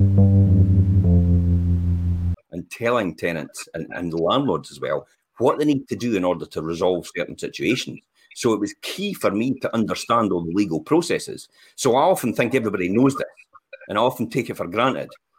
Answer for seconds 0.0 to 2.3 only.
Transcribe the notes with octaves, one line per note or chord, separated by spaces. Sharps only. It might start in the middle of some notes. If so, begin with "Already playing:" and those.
Already playing: G2
G2
F2
F2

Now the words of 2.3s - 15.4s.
and telling tenants and, and landlords as well what they need to do in order to resolve certain situations. So it was key for me to understand all the legal processes. So I often think everybody knows this, and I often take it for granted.